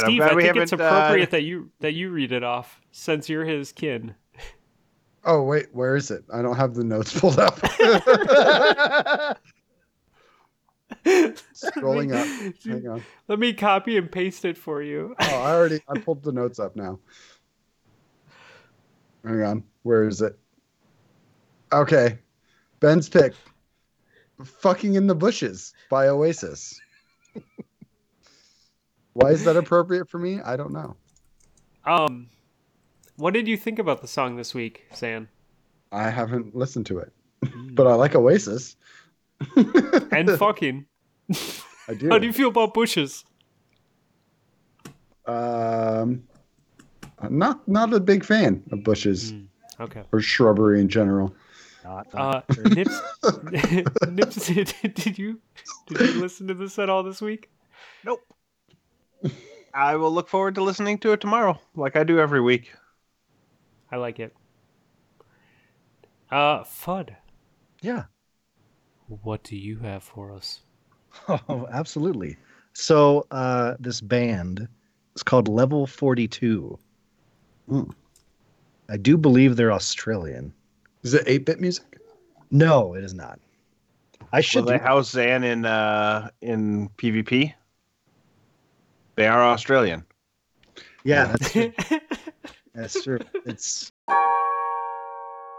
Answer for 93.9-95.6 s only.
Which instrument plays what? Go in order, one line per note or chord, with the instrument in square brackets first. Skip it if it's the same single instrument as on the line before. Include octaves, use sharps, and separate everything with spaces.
[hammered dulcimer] A#4 C#5 G5 A#5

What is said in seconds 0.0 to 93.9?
I'm Steve, glad I we think it's haven't, uh, appropriate that you that you read it off since you're his kin. Oh wait, where is it? I don't have the notes pulled up. Scrolling up. Hang on. Let me copy and paste it for you. Oh, I already I pulled the notes up now. Hang on. Where is it? Okay. Ben's pick. Fucking in the Bushes by Oasis. Why is that appropriate for me? I don't know. Um, what did you think about the song this week, Zan? I haven't listened to it. but I like Oasis. And fucking, I do. how do you feel about bushes? Um not not a big fan of bushes Okay. or shrubbery in general. Not, Uh, Nips, Nips, did, did you did you listen to this at all this week? Nope. I will look forward to listening to it tomorrow, like I do every week. I like it. Uh, Fudd, yeah. what do you have for us? Oh, absolutely. So uh, this band is called Level 42. Hmm. I do believe they're Australian. Is it 8-bit music? No, it is not. I Will should. they do- house Zan in uh, in PvP? They are Australian. yeah, that's true. that's true. It's